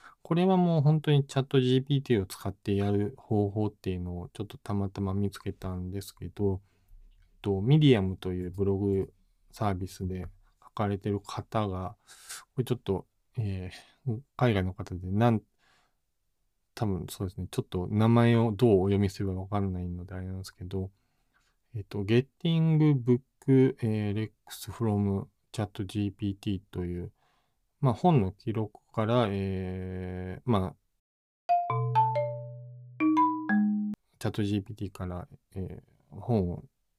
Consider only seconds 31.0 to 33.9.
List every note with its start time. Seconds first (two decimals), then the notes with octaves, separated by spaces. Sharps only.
31.49 F5
31.70 B2
31.95 A5
32.15 D5
33.00 D#4
33.17 B5
33.49 G#3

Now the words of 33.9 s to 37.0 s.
ChatGPT から、えー、本を